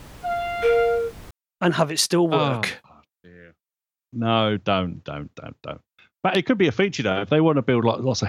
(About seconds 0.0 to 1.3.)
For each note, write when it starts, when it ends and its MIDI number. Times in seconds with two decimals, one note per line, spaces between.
0.24 0.97 77
0.62 1.05 70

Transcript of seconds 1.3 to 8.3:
and have it still work? Oh. No, don't, don't, don't, don't. But it could be a feature though if they want to build like lots of